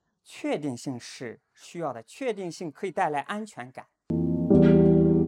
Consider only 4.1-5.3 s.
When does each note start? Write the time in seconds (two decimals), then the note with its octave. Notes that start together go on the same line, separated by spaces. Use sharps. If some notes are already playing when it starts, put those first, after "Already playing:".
Already playing: F2 E3 A#3
4.50 E2 E3 G3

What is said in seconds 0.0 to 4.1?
确定性是需要的，确定性可以带来安全感，